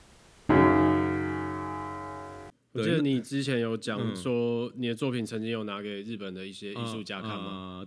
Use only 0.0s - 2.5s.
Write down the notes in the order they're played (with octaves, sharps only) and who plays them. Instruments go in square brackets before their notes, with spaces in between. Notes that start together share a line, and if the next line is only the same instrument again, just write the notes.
[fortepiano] F#2 C#3 [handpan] D#4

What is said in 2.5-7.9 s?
我记得你之前有讲说，你的作品曾经有拿给日本的一些艺术家看嘛？